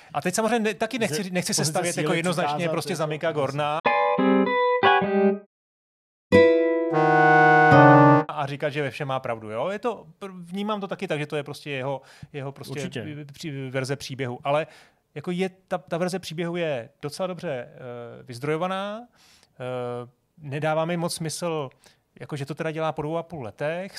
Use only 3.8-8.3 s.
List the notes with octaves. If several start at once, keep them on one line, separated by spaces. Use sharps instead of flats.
B4 D5 G#5 C6
G3 C4 G#4
B4
G4 B4 C#5 F#5 G#5
G3 G#3 G4
E4 F4 B4
D#3 F#5
C#3 D4 D#5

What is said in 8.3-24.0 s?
a říkat, že ve všem má pravdu. Jo? Je to, vnímám to taky tak, že to je prostě jeho, jeho prostě Určitě. verze příběhu. Ale jako je, ta, ta verze příběhu je docela dobře uh, vyzdrojovaná, uh, nedává mi moc smysl jako, že to teda dělá po dvou a půl letech.